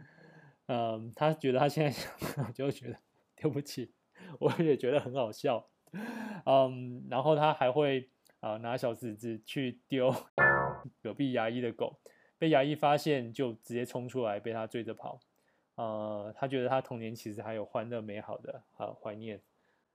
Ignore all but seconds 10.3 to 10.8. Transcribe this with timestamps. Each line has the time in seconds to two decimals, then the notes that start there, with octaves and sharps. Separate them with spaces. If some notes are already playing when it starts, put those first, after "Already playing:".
10.38 C#2 B2 F#3 F4